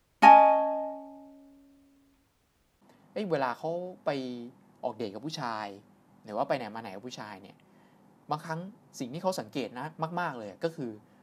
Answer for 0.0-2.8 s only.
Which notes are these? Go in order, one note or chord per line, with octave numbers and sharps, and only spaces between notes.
C#4 D#5 G#5 A5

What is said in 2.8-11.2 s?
เเวลาเขาไปออกเดทกับผู้ชายหรือว่าไปไหนมาไหนกับผู้ชายเนี่ยบางครั้งสิ่งที่เขาสังเกตนะมาก ๆ เลยก็คือ